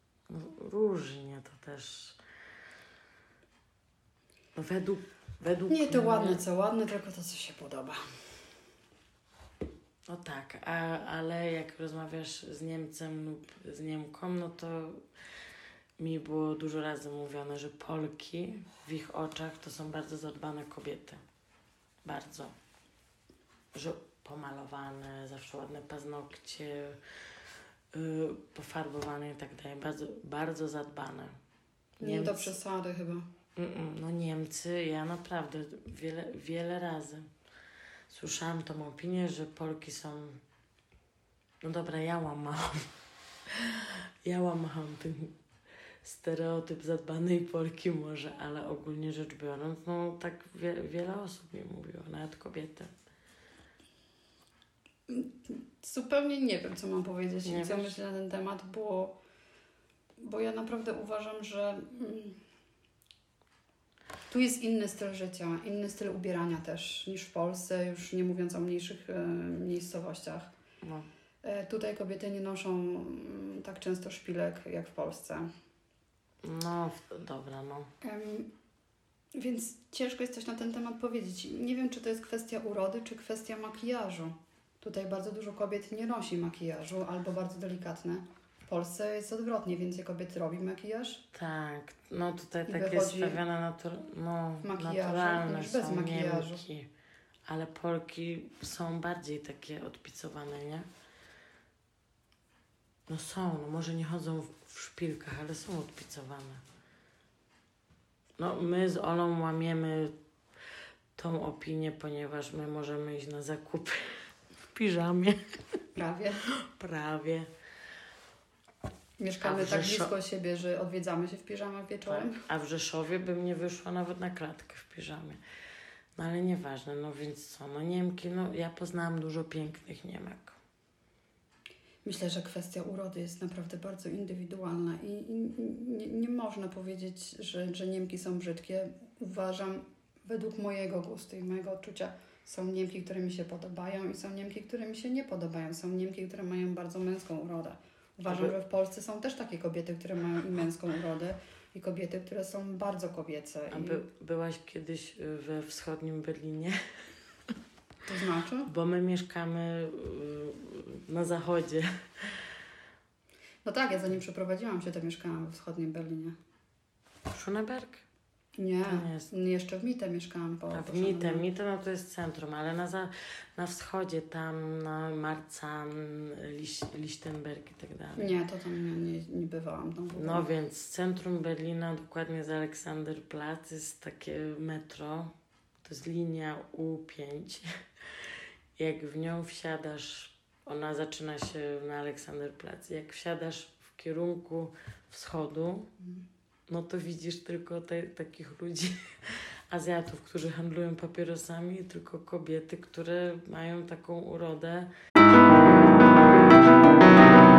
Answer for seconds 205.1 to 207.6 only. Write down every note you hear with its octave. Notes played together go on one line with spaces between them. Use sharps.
G#2 E4
B3
D#3
F#3
G#2
B3
D#3
F#3
C3 E4
B3
D#3 D4
F#3
C3 D#4
B3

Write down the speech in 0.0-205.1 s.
No, różnie to też. No według, według Nie to mnie- ładne, co ładne, tylko to, co się podoba. No tak, a, ale jak rozmawiasz z Niemcem lub z Niemką, no to mi było dużo razy mówione, że Polki w ich oczach to są bardzo zadbane kobiety. Bardzo. Że pomalowane, zawsze ładne paznokcie, yy, pofarbowane i tak dalej. Bardzo, bardzo zadbane. Nie do przesady chyba. Mm-mm, No Niemcy, ja naprawdę wiele, wiele razy słyszałam tą opinię, że Polki są... No dobra, ja łamałam. Ja łamałam tym stereotyp zadbanej Polki może, ale ogólnie rzecz biorąc, no tak wie, wiele osób mi mówiło, nawet kobiety. Zupełnie nie wiem, co mam powiedzieć Nie i co wiesz? myślę na ten temat, bo, bo ja naprawdę uważam, że mm, tu jest inny styl życia, inny styl ubierania też niż w Polsce, już nie mówiąc o mniejszych e, miejscowościach. No. E, tutaj kobiety nie noszą mm, tak często szpilek jak w Polsce. No, dobra, no. Em, więc ciężko jest coś na ten temat powiedzieć. Nie wiem, czy to jest kwestia urody, czy kwestia makijażu. Tutaj bardzo dużo kobiet nie nosi makijażu albo bardzo delikatne. W Polsce jest odwrotnie, więcej kobiet robi makijaż. Tak, no tutaj tak jest stawiane natur- no, w makijażu naturalne niż bez są makijażu. Niemki, ale Polki są bardziej takie odpicowane, nie? No są, no może nie chodzą w, szpilkach, ale są odpicowane. No my z Olą łamiemy tą opinię, ponieważ my możemy iść na zakupy w piżamie, Prawie. prawie. Mieszkamy tak Rzeszo- blisko siebie, że odwiedzamy się w piżamach wieczorem. Tak. A w Rzeszowie bym nie wyszła nawet na klatkę w piżamie. No ale nieważne, no więc co, no Niemki, no ja poznałam dużo pięknych Niemek. Myślę, że kwestia urody jest naprawdę bardzo indywidualna i, i nie, nie można powiedzieć, że, że Niemki są brzydkie. Uważam, według mojego gustu i mojego odczucia, są Niemki, które mi się podobają i są Niemki, które mi się nie podobają. Są Niemki, które mają bardzo męską urodę. Uważam, Ale- że w Polsce są też takie kobiety, które mają i męską urodę i kobiety, które są bardzo kobiece. A by, byłaś kiedyś we wschodnim Berlinie? To znaczy? Bo my mieszkamy y, na zachodzie. No tak, ja zanim przeprowadziłam się, to mieszkałam we wschodnim Berlinie. Schuneberg? Nie, jeszcze w Mitte mieszkałam. Po, A po w Mitte. Mitte no to jest centrum, ale na, za, na wschodzie tam, na Marzahn, Liś, Lichtenberg i tak dalej. Nie, to tam nie, nie, nie bywałam tam. No więc centrum Berlina, dokładnie z Aleksanderplatz, jest takie metro. To jest linia U5. Jak w nią wsiadasz, ona zaczyna się na Aleksanderplatz. Jak wsiadasz w kierunku wschodu, no to widzisz tylko te, takich ludzi, Azjatów, którzy handlują papierosami, tylko kobiety, które mają taką urodę,